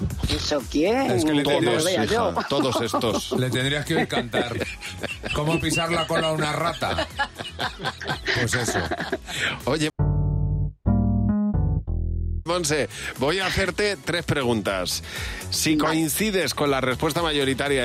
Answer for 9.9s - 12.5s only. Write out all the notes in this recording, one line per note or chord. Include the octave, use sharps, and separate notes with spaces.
G#1 F#2 D3
B1 G#2 G3 A#3
G#3
G#1 E2 D3
E1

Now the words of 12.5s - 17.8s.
Monse, voy a hacerte tres preguntas. Si coincides con la respuesta mayoritaria